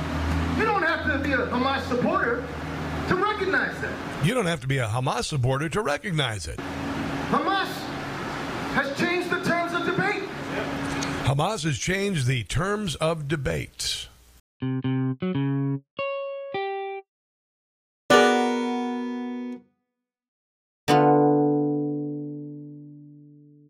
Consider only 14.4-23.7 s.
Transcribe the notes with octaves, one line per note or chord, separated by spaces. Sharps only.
C3
C3
F#3
C#3
C#5
G4
B3 F#4 G#4 A#4 D5
D3 B3 F4